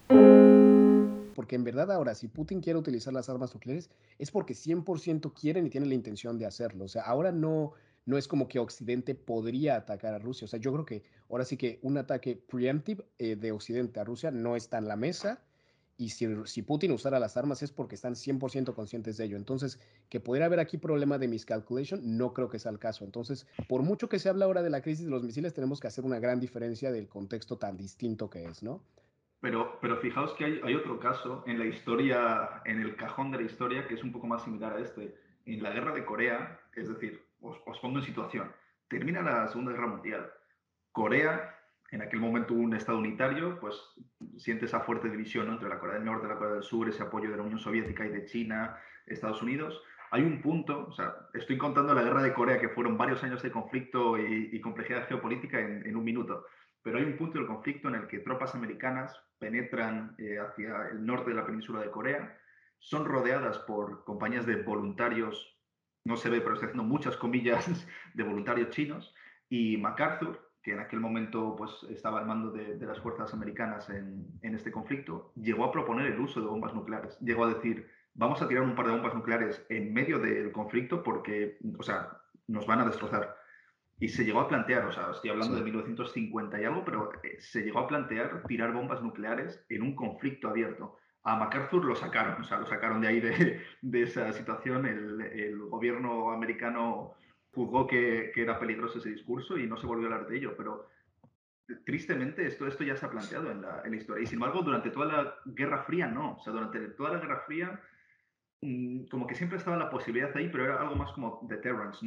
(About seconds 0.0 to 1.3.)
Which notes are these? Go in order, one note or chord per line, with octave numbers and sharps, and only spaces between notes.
G#3 C4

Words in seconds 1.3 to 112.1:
Porque en verdad ahora, si Putin quiere utilizar las armas nucleares, es porque 100% quieren y tienen la intención de hacerlo. O sea, ahora no no es como que Occidente podría atacar a Rusia. O sea, yo creo que ahora sí que un ataque preemptive eh, de Occidente a Rusia no está en la mesa. Y si, Putin usara las armas es porque están 100% conscientes de ello. Entonces, que pudiera haber aquí problema de miscalculation, no creo que sea el caso. Entonces, por mucho que se habla ahora de la crisis de los misiles, tenemos que hacer una gran diferencia del contexto tan distinto que es, ¿no? Pero, pero fijaos que hay otro caso en la historia, en el cajón de la historia, que es un poco más similar a este. En la guerra de Corea, es decir, os, pongo en situación. Termina la Segunda Guerra Mundial. Corea en aquel momento un Estado unitario, pues siente esa fuerte división entre la Corea del Norte la Corea del Sur, ese apoyo de la Unión Soviética y de China, Estados Unidos. Hay un punto, o sea, estoy contando la guerra de Corea, que fueron varios años de conflicto y, complejidad geopolítica en, un minuto, pero hay un punto del conflicto en el que tropas americanas penetran eh, hacia el norte de la península de Corea, son rodeadas por compañías de voluntarios, no se ve, pero estoy haciendo muchas comillas, de voluntarios chinos, y MacArthur, que en aquel momento pues, estaba al mando de, las fuerzas americanas en, este conflicto, llegó a proponer el uso de bombas nucleares. Llegó a decir, vamos a tirar un par de bombas nucleares en medio del conflicto porque, o sea, nos van a destrozar. Y se llegó a plantear, o sea, estoy hablando de 1950 y algo, pero eh, se llegó a plantear tirar bombas nucleares en un conflicto abierto. A MacArthur lo sacaron, o sea, lo sacaron de ahí de, esa situación. El, gobierno americano juzgó que, era peligroso ese discurso y no se volvió a hablar de ello, pero tristemente esto, esto ya se ha planteado en la, en la historia. Y sin embargo, durante toda la Guerra Fría no. O sea, durante toda la Guerra Fría como que siempre estaba la posibilidad ahí, pero era algo más como deterrence.